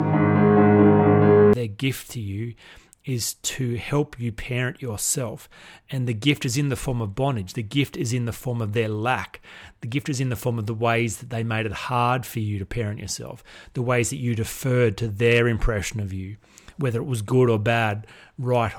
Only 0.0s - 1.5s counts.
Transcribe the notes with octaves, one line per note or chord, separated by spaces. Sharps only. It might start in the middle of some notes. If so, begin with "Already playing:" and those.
Already playing: G#2 D#3
G#2
G#3
G#2
D#3
G#2
G#3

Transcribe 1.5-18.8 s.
their gift to you is to help you parent yourself. And the gift is in the form of bondage. The gift is in the form of their lack. The gift is in the form of the ways that they made it hard for you to parent yourself, the ways that you deferred to their impression of you, whether it was good or bad, right